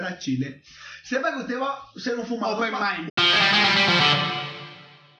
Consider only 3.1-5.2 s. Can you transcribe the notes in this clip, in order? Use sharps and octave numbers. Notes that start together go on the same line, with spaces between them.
F3
G#3
G3
G#3
G3
G3
F3
D3